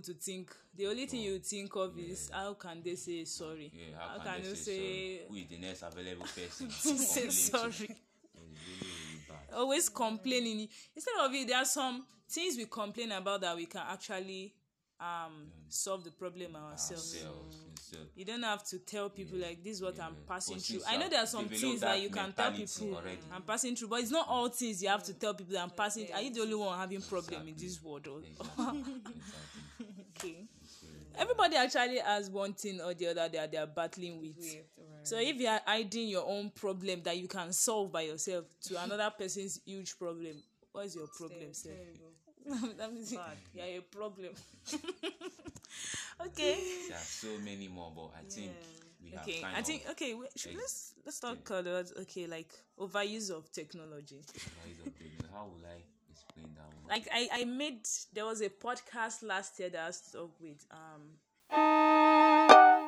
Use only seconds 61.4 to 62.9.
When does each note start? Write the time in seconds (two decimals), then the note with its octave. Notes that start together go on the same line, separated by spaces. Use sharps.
61.52 D#4 A5
62.49 G4 D#5 F#5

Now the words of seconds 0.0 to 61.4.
to think. The only thing you think of is how can they say sorry? Yeah, how, can, you they say, sorry? Who is the next available person to say to? sorry. Really, really always complaining. Instead of it there are some things we complain about that we can actually um solve the problem ourselves Ourselves, yourself. you don't have to tell people like this is what i'm passing But through since i know I've there are some developed things that that you can tell mentality people already. i'm passing through but it's not all things you have to tell people that i'm passing are you the only one having problem in this world or Exactly. exactly. okay everybody actually has one thing or the other that they are battling with. With, right. So if you are hiding your own problem that you can solve by yourself to another person's huge problem, what's your problem, sir? Terrible. that means Bad. you are a problem. okay. There are so many more, but I think we have Okay. kind I of think okay. Wait, should, let's let's talk about okay like overuse of technology. advice of building. How will I explain that one? like I, I made there was a podcast last year that I to talk with um